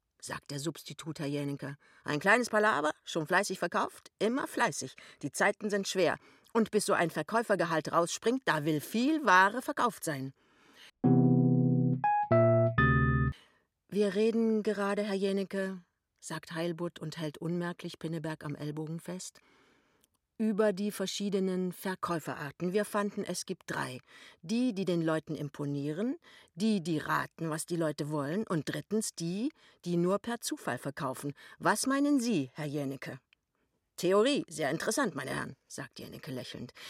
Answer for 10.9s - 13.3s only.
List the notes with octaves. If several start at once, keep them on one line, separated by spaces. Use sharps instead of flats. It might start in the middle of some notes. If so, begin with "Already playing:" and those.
C3 E3 B3
G#5
A#2 E5
D2 C3 D#6 A6